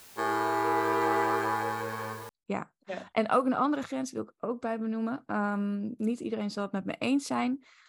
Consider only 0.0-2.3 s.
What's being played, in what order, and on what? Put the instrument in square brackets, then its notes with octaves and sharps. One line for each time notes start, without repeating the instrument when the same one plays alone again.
[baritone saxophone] A2 [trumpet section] E4 G4 [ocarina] A#4 [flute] G#5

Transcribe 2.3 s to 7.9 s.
Ja. ja. En ook een andere grens wil ik ook bij benoemen. Um, niet iedereen zal het met me eens zijn.